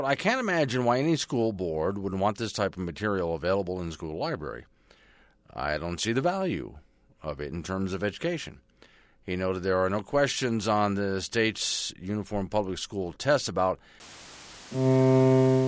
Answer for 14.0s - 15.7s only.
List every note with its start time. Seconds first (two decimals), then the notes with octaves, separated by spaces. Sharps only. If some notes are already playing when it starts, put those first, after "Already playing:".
14.75 C3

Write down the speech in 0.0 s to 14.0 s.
I can't imagine why any school board would want this type of material available in the school library. I don't see the value of it in terms of education. He noted there are no questions on the state's uniform public school test about